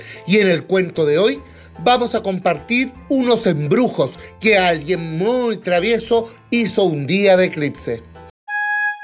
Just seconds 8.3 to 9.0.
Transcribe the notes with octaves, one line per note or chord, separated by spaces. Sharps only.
G#5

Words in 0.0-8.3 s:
Y en el cuento de hoy vamos a compartir unos embrujos que alguien muy travieso hizo un día de eclipse.